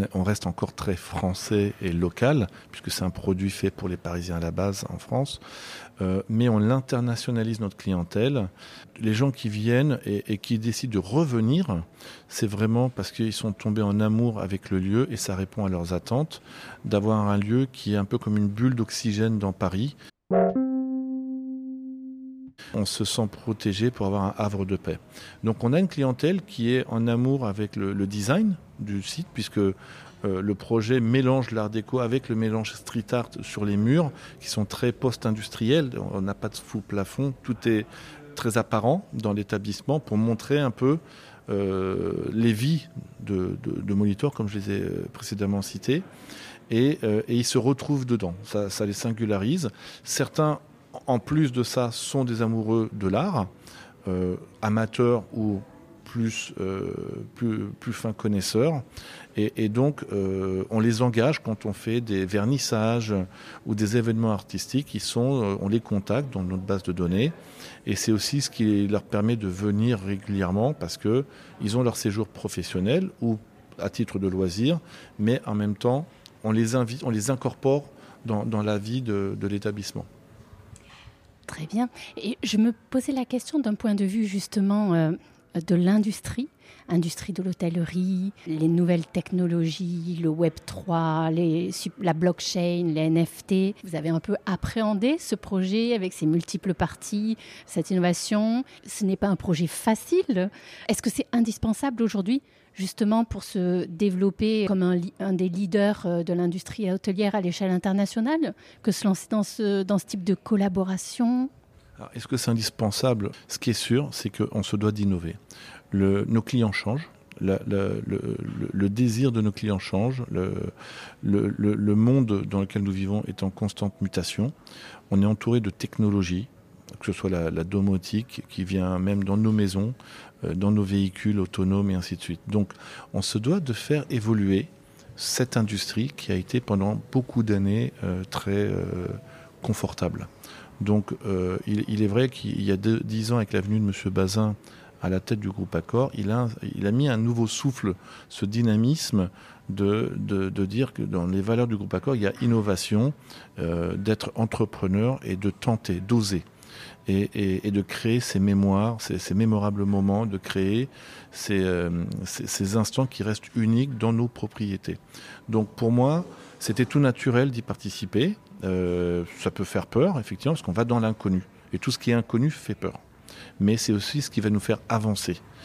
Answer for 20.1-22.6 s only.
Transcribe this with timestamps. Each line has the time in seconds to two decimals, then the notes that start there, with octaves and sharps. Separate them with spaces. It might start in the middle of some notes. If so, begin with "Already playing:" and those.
20.31 F#3 G4 A#4 C#5 E5 F5
20.56 C4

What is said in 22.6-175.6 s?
On se sent protégé pour avoir un havre de paix. Donc on a une clientèle qui est en amour avec le, design du site, puisque euh, le projet mélange l'art déco avec le mélange street art sur les murs, qui sont très post-industriels. On n'a pas de fou plafond, tout est très apparent dans l'établissement pour montrer un peu euh, les vies de, de, Molitor, comme je les ai euh, précédemment cités. Et, ils se retrouvent dedans. Ça, les singularise. Certains, en plus de ça, sont des amoureux de l'art, amateurs ou plus, euh, plus, fins connaisseurs. Et, donc, euh, on les engage quand on fait des vernissages ou des événements artistiques. Ils sont, euh, on les contacte dans notre base de données. Et c'est aussi ce qui leur permet de venir régulièrement parce que ils ont leur séjour professionnel ou à titre de loisir, mais en même temps, on les invite, on les incorpore dans, dans la vie de, de l'établissement. Très bien. Et je me posais la question d'un point de vue justement de l'industrie, industrie de l'hôtellerie, les nouvelles technologies, le Web 3, les, la blockchain, les NFT. Vous avez un peu appréhendé ce projet avec ses multiples parties, cette innovation. Ce n'est pas un projet facile. Est-ce que c'est indispensable aujourd'hui justement pour se développer comme un, un des leaders euh, de l'industrie hôtelière à l'échelle internationale, que se lancer dans ce, dans ce type de collaboration? Est-ce que c'est indispensable? Ce qui est sûr, c'est qu'on se doit d'innover. nos clients changent. Le, désir de nos clients change, le, monde dans lequel nous vivons est en constante mutation. On est entouré de technologies, que ce soit la, domotique qui vient même dans nos maisons, euh, dans nos véhicules autonomes et ainsi de suite. Donc on se doit de faire évoluer cette industrie qui a été pendant beaucoup d'années euh, très euh, confortable. Donc euh, il, est vrai qu'il y a dix ans, avec l'avenue de M. Bazin à la tête du groupe Accor, il a, il a mis un nouveau souffle, ce dynamisme de, de, de dire que dans les valeurs du groupe Accor, il y a innovation, euh, d'être entrepreneur et de tenter, d'oser. Et, et, et, de créer ces mémoires, ces, ces mémorables moments, de créer ces, euh, ces, ces, instants qui restent uniques dans nos propriétés. Donc pour moi, c'était tout naturel d'y participer. Euh, ça peut faire peur, effectivement, parce qu'on va dans l'inconnu. Et tout ce qui est inconnu fait peur mais c'est aussi ce qui va nous faire avancer